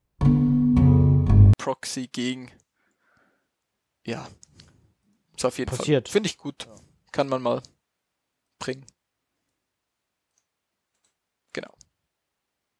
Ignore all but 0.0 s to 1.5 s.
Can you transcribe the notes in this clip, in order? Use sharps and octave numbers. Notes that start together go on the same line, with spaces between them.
D3 B3
F2 C#3
G1 A2